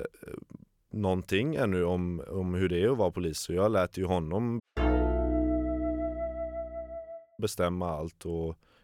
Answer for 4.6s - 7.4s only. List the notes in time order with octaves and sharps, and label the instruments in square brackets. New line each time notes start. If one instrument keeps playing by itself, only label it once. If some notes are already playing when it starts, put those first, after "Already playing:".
[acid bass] B1 [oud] D#4 F4 A4 [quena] E5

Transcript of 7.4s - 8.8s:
bestämma allt och